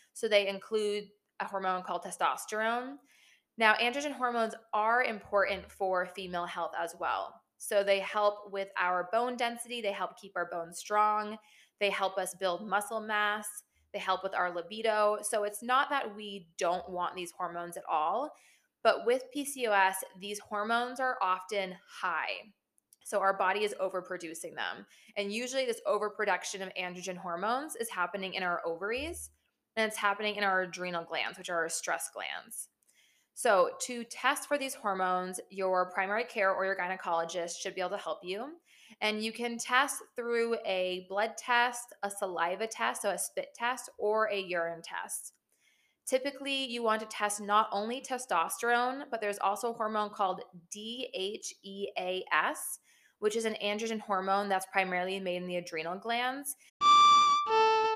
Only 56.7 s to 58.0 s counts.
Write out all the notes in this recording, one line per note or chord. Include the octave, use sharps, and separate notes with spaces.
D6
A4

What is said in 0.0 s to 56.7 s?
So, they include a hormone called testosterone. Now, androgen hormones are important for female health as well. So, they help with our bone density, they help keep our bones strong, they help us build muscle mass, they help with our libido. So, it's not that we don't want these hormones at all, but with PCOS, these hormones are often high. So our body is overproducing them. And usually, this overproduction of androgen hormones is happening in our ovaries and it's happening in our adrenal glands, which are our stress glands. So, to test for these hormones, your primary care or your gynecologist should be able to help you. And you can test through a blood test, a saliva test, so a spit test, or a urine test. Typically, you want to test not only testosterone, but there's also a hormone called DHEAS, which is an androgen hormone that's primarily made in the adrenal glands.